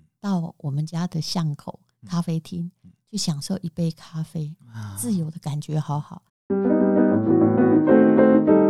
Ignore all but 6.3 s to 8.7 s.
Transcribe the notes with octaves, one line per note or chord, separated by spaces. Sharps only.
G3
B3
D#4
G3
B3 D#4
A2
E3 B3 F#4
A2
E3 B3 F#4
D#3
A3 C4 F#4 C5
D#3
A3 C4 F#4 C5
D#3
G3 D#4 A4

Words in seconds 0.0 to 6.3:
到我们家的巷口咖啡厅。”去享受一杯咖啡，自由的感觉好好。